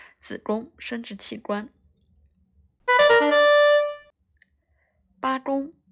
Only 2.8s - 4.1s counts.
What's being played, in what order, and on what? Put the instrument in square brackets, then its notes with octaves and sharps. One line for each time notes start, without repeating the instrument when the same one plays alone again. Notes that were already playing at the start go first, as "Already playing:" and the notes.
[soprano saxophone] B4
D5
A#4
D4
D5